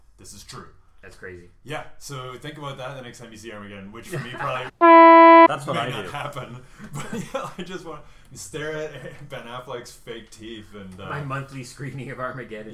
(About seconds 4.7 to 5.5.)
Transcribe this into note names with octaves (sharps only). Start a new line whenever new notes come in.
E4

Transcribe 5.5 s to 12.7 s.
That's what may I not do. happen. But yeah, I just want to stare at Ben Affleck's fake teeth and uh, My monthly screening of Armageddon.